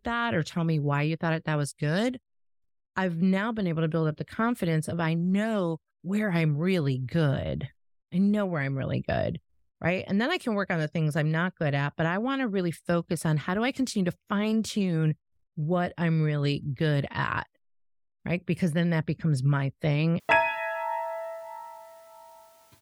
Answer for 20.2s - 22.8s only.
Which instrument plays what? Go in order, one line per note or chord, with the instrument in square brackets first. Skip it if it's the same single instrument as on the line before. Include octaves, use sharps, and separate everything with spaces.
[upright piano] E5 A5 A#5 G#6 D#7